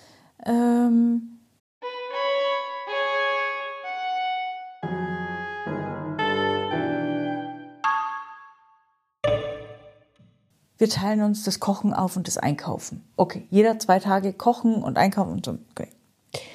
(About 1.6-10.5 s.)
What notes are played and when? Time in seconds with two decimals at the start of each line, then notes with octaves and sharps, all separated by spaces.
1.82 B4
2.13 C#5 B5
2.88 G#4 C#5
3.84 F#5
4.83 F2 F#3 G#4
5.67 G1 D#3
6.19 G2 A4
6.71 B2 D#3 E3 D4 G5
7.84 A5 C#6 D#6 G#6
9.24 D3 D5